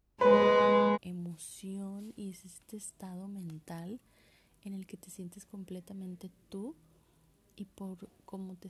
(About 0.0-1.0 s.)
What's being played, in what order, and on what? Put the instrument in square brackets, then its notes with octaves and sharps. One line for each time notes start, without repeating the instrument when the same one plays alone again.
[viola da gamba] G#3 [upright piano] B4